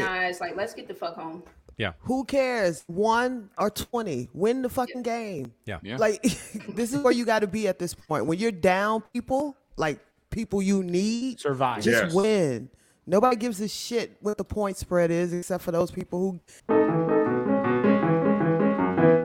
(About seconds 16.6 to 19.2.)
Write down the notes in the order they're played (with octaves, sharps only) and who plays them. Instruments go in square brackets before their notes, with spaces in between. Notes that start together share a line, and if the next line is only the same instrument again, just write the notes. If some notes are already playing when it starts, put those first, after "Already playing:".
[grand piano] A3 D#4 A4
E3
A3 D#4 A4
B2
G#3 C#4
B2
G#3 C#4
E3
G#3 C#4
E3
G#3 C#4
F#2
E3 B3 E4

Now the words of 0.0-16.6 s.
galvanized. Like, let's get the fuck home. Yeah. Who cares? One or 20. Win the fucking game. Yeah. Yeah. Like, this is where you got to be at this point. When you're down people, like people you need, survive. just Yes. win. Nobody gives a shit what the point spread is except for those people who